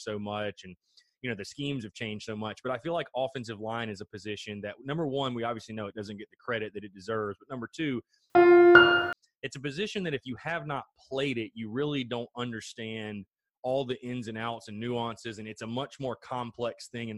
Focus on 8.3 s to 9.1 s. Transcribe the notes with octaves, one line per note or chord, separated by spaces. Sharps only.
F4
F6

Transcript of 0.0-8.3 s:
so much and you know the schemes have changed so much but i feel like offensive line is a position that number one we obviously know it doesn't get the credit that it deserves but number two